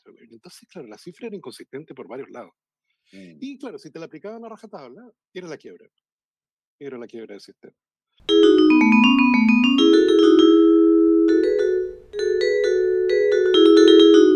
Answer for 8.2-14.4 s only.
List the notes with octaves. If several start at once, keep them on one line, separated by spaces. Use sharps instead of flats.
E4 G#4
D#4 F#4
D#4
B3
A3
B3
C#4
B3
A3
B3
C#4
E4 G#4
F#4 A4
E4 G#4
E4
D#4 F#4
E4 G#4
F#4 A4
G#4 B4
F#4 A4
G#4
F#4 A4
G#4 B4
F#4 A4
G#4 B4
F#4 A4
F#4
E4 G#4
E4 G#4
F#4 A4
E4 G#4
E4 G#4
D#4 F#4